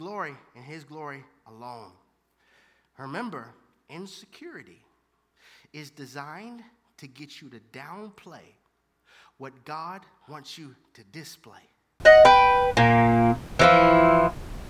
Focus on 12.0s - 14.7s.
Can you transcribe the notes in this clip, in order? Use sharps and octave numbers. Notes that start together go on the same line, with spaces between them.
D#5 F#5
B4 G5
A#2 A#3
E3 F3 E4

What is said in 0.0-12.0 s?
glory and His glory alone. Remember, insecurity is designed to get you to downplay what God wants you to display.